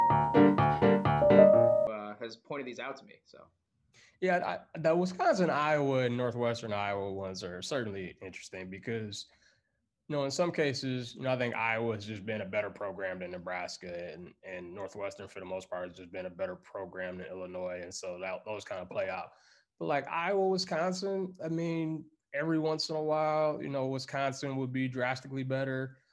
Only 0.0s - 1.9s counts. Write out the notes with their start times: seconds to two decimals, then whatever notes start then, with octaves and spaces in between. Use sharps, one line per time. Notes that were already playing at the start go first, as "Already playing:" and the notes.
Already playing: A#5
0.10 D2
0.34 D3 G3 A#3 D4
0.58 D2
0.82 D3 G3 A#3 D4
1.05 D2
1.22 D5
1.30 D3 G3 A#3 D4
1.38 D#5
1.53 A#2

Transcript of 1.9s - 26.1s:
uh, has pointed these out to me. So. Yeah, I, the Wisconsin, Iowa, and Northwestern Iowa ones are certainly interesting because, you know, in some cases, you know, I think Iowa has just been a better program than Nebraska, and and Northwestern for the most part has just been a better program than Illinois, and so that those kind of play out. But like Iowa, Wisconsin, I mean, every once in a while, you know, Wisconsin would be drastically better,